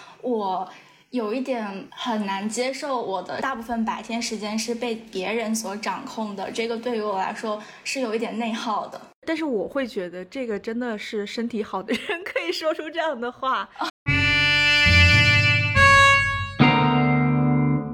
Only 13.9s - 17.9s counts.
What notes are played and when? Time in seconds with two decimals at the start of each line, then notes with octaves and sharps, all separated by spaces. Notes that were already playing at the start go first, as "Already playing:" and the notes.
14.08 F#1 C#3 D4
14.86 F2 G#2
15.13 G#2 B2 D#3
15.75 F#1 G#2 C#5
16.60 D2 D3 B3 A#4 C5 A#5